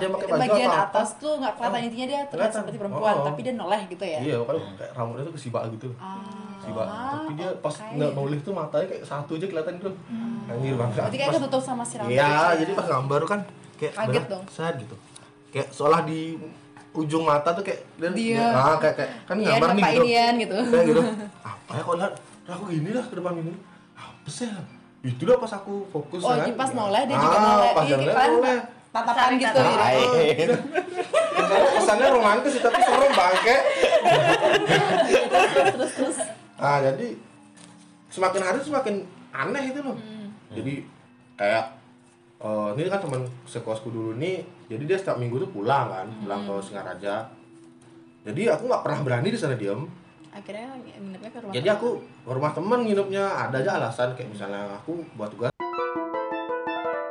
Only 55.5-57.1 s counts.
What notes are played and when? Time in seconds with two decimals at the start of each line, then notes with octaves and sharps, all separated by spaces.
55.60 F4 B5
55.73 E6
55.78 B4 D6
55.96 E4 B5
56.14 A4 C5 B5
56.31 E4 A5
56.49 B4
56.67 E4 A5
56.76 F5
56.85 B4 E5
56.93 D5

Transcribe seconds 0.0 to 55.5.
dia pakai baju bagian apa. atas tuh nggak kelihatan intinya dia terlihat seperti perempuan Oh. tapi dia noleh gitu ya iya kan kayak rambutnya tuh kesibak gitu ah kesibak tapi dia pas oke. nggak noleh tuh matanya kayak satu aja kelihatan gitu anjir banget berarti kayak ketutup sama si rambut Iya, jadi pas gambar kan kayak Kaget dong. Sad gitu. Kayak seolah di ujung mata tuh kayak Dia. ah, kayak, kayak kan Ian gambar nih gitu. inian gitu Kayak gitu. Apa ya kok lihat aku gini lah ke depan gini. Apa sih? itu udah pas aku fokus Oh, kan. jadi pas Ya. noleh dia Ah, juga noleh. pas dia kalian noleh. Tatapan gitu. ya. Baik. Kesannya- kesannya romantis sih, tapi serem bangke Terus terus ah jadi semakin hari semakin aneh itu loh. Jadi kayak eh, ini kan teman sekosku dulu nih jadi dia setiap minggu tuh pulang kan pulang ke Singaraja. Jadi aku nggak pernah berani di sana diem. Akhirnya nginepnya ke rumah. jadi aku ke rumah temen nginepnya ada aja alasan kayak misalnya aku buat tugas